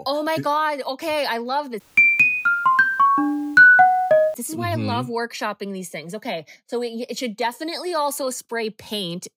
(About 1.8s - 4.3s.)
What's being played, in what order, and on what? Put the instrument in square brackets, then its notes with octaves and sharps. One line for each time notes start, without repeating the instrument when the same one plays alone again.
[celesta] D7
D#7
F6
C6
G6
C#6
D4
F#6
F#5
D#5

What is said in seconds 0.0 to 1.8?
Oh my god! Okay, I love this.